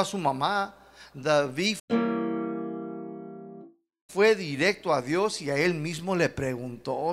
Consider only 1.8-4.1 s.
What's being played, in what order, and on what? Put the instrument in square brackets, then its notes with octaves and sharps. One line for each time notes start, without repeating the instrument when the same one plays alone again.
[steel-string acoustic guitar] E3 G3 A#3 C#4